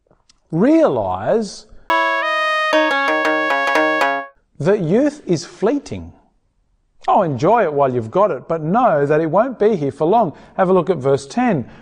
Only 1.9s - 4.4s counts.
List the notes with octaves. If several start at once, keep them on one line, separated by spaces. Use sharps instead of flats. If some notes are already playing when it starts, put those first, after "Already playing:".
Already playing: E4 C#5
D#5
D#4 C#5
C#4
D#3
D#3
C#3
C#3
D#3
C#3